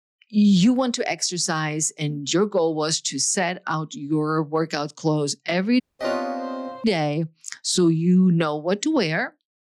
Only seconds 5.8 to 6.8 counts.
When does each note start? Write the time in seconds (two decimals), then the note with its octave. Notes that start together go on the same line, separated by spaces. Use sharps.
6.01 B3 C4 D4 F4 G4 C#5 D#5
6.37 C5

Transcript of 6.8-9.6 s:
day so you know what to wear